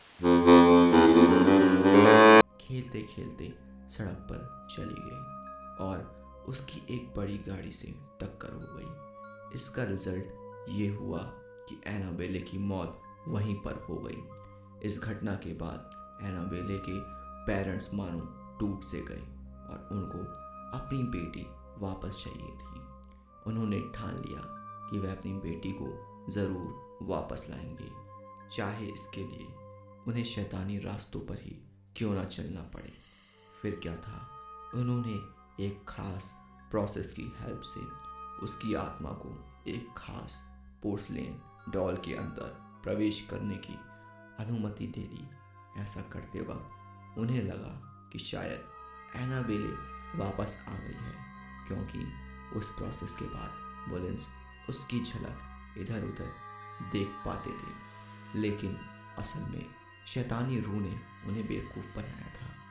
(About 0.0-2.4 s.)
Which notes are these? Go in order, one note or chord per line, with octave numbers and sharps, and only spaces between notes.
F2
F2
F2
E2
E2
F2
F#2
G2
F#2
G2
G#2
A2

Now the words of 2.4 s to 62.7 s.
खेलते खेलते सड़क पर चली गई और उसकी एक बड़ी गाड़ी से टक्कर हो गई। इसका रिज़ल्ट ये हुआ कि एनाबेले की मौत वहीं पर हो गई। इस घटना के बाद एनाबेले के पेरेंट्स मानो टूट से गए और उनको अपनी बेटी वापस चाहिए थी। उन्होंने ठान लिया कि वह अपनी बेटी को ज़रूर वापस लाएँगे। चाहे इसके लिए उन्हें शैतानी रास्तों पर ही क्यों ना चलना पड़े। फिर क्या था? उन्होंने एक खास प्रोसेस की हेल्प से उसकी आत्मा को एक खास पोर्सलेन डॉल के अंदर प्रवेश करने की अनुमति दे दी। ऐसा करते वक्त उन्हें लगा कि शायद एनाबेले वापस आ गई है, क्योंकि उस प्रोसेस के बाद बुलेंस उसकी झलक इधर उधर देख पाते थे। लेकिन असल में शैतानी रूह ने उन्हें बेवकूफ़ बनाया था